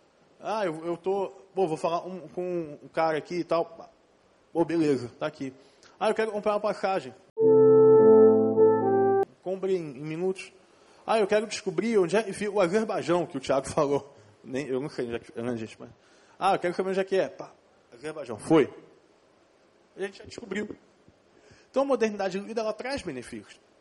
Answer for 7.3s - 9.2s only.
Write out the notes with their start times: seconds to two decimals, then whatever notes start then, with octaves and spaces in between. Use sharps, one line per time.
7.39 C3 E3 C4 A4
7.97 A2 A3 C4
8.55 A2 E3 C4 A4
8.83 G4